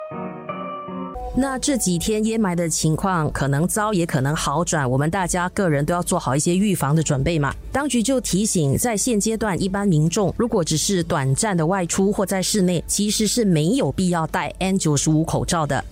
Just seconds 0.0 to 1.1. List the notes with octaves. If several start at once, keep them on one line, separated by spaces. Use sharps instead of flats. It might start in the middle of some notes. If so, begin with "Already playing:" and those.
Already playing: D#5
D#3 F#3 A#3
F#3 C4 D5
F#3 C4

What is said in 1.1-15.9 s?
那这几天烟霾的情况可能糟，也可能好转，我们大家个人都要做好一些预防的准备嘛。当局就提醒，在现阶段，一般民众如果只是短暂的外出或在室内，其实是没有必要戴 N 九十五口罩的。